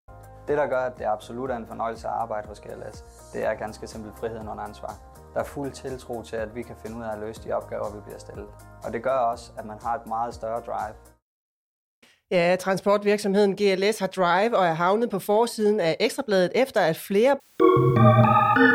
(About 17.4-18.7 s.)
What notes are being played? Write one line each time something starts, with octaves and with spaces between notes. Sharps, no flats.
E4 F#4 A#4 C#6
C3
A#2 A3 D#5 G5 D6
G#5 A5 D#6
C4 A#4 F#6 A6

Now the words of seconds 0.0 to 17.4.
Det, der gør, at det absolut er en fornøjelse at arbejde hos GLS, det er ganske simpelt friheden under ansvar. Der er fuld tiltro til, at vi kan finde ud af at løse de opgaver, vi bliver stillet. Og det gør også, at man har et meget større drive. Ja, transportvirksomheden GLS har Drive og er havnet på forsiden af Ekstrabladet, efter at flere